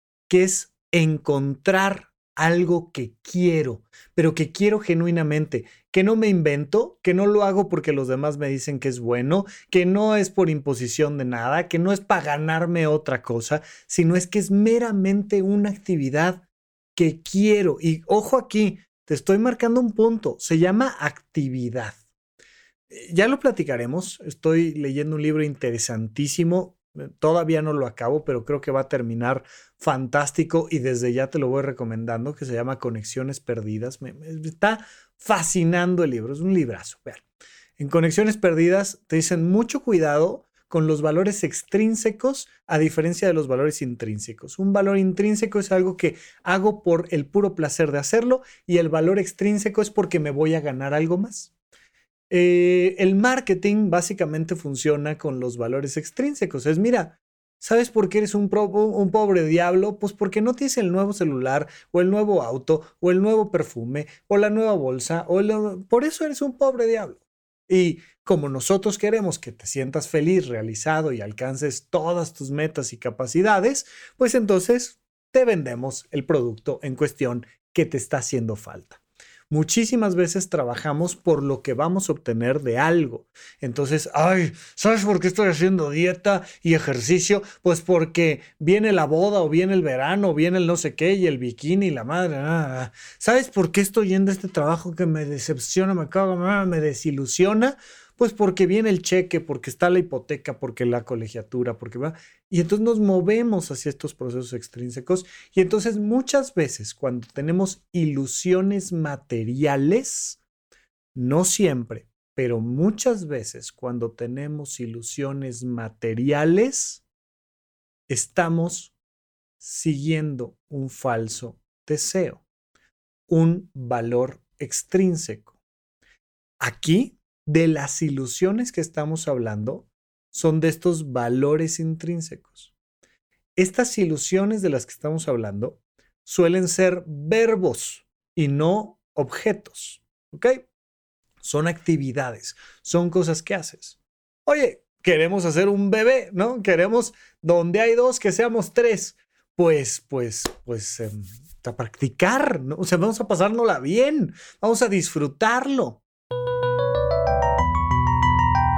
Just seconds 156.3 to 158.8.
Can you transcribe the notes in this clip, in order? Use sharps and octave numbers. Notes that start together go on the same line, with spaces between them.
B2 B4
B4
B2 B4
C#5
C#2 D5
E5
C#2 G5
A#5
E2 B5
C#6
B2 B5
A#5
E2 B5
A#5
G5